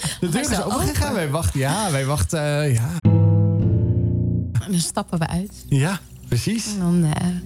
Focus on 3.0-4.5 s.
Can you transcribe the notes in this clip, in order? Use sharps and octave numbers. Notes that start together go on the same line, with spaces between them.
G#2 E3
A#1 F2